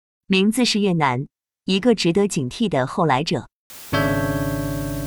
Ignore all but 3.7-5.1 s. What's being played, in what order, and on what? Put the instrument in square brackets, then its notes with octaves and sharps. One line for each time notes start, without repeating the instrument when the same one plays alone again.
[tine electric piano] G#1 C#3 D4 C#5 E5 G6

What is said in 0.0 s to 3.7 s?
名字是越南一个值得警惕的后来者。